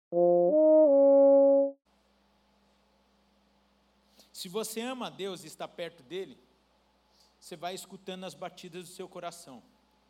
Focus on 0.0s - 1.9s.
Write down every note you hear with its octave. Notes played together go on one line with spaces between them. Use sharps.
F3
D#4
C#4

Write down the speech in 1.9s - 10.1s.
Se você ama a Deus e está perto dele, você vai escutando as batidas do seu coração.